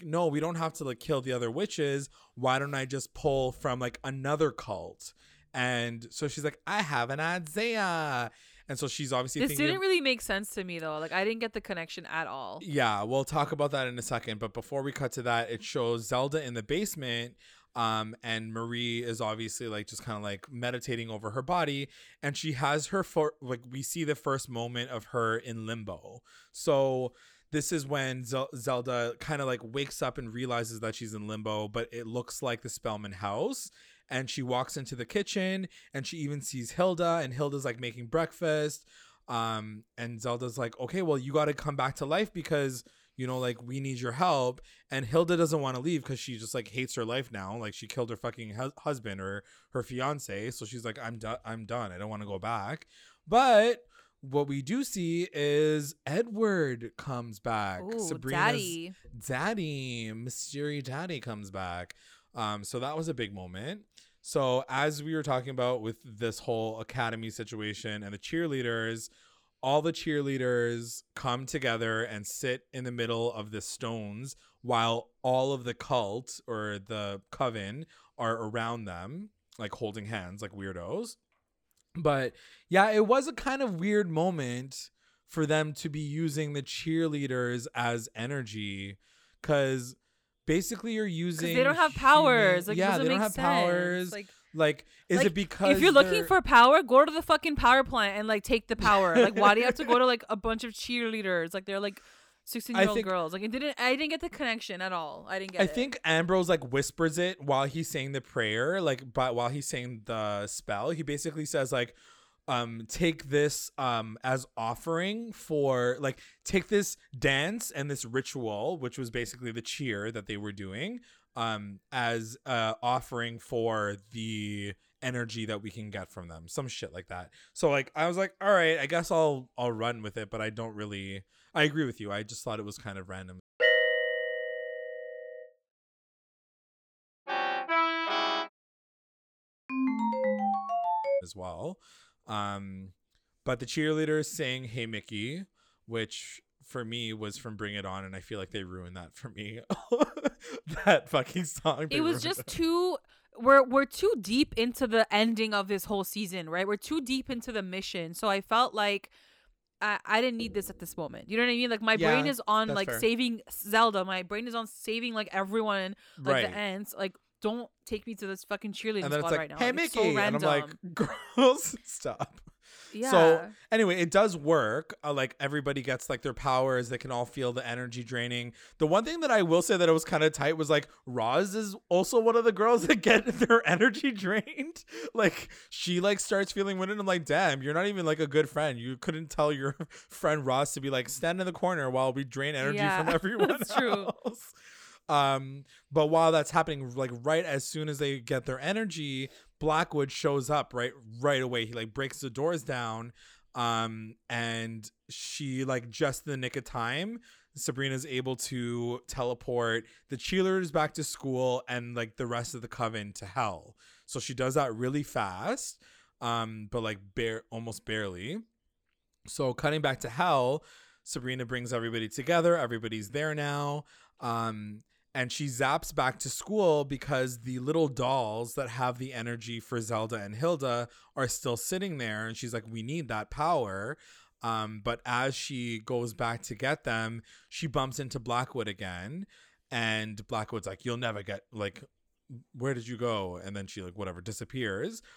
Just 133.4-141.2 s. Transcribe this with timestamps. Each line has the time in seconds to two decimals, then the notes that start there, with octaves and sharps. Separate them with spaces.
133.60 B4 C5 D#5 A#6 B6 F#7
137.28 F3 G3 C4 C#4 F#4 G4
137.69 E4
138.07 G3 G#3 C#4 D#4 E4 F#4
139.69 C4
139.87 A3
139.99 A#5
140.12 C5
140.24 G#3
140.39 G5
140.54 C#6
140.69 F5
140.84 A5
141.04 C#5